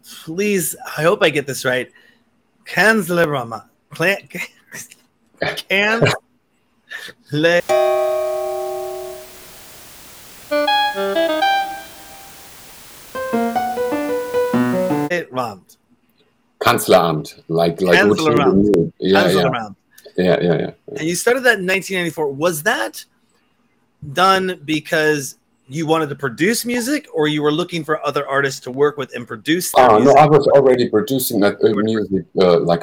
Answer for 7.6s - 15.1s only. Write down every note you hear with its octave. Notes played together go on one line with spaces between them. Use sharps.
F#4 D#5 E5 G5
D4
G#5
G3
E4
D#4
G5
C5
A#3
F#5
B4
D4
B4
B4
B2
F#3
D3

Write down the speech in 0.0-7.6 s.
Please, I hope I get this right. Kanzlerama. Plant. Kanzleramt.